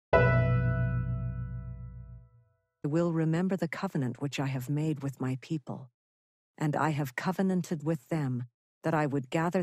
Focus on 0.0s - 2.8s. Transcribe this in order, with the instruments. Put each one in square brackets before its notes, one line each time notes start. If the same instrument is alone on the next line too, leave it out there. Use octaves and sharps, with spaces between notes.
[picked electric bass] A#1 F#2 B2 [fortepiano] B4 E5